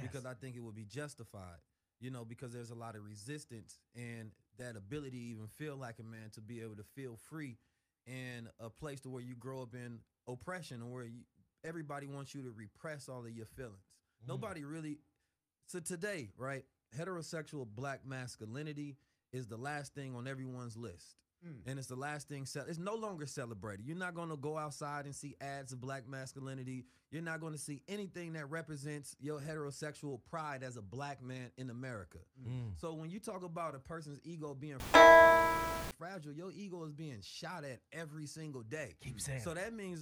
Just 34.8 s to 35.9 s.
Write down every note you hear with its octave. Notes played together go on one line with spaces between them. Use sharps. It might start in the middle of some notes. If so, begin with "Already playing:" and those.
D#3 A3 E4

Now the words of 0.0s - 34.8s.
Because I think it would be justified. You know, because there's a lot of resistance and that ability to even feel like a man to be able to feel free in a place to where you grow up in oppression or where you, everybody wants you to repress all of your feelings. Mm. Nobody really. So today, right, heterosexual black masculinity is the last thing on everyone's list. Hmm. And it's the last thing. Ce- it's no longer celebrated. You're not going to go outside and see ads of black masculinity. You're not going to see anything that represents your heterosexual pride as a black man in America. Hmm. Hmm. So when you talk about a person's ego being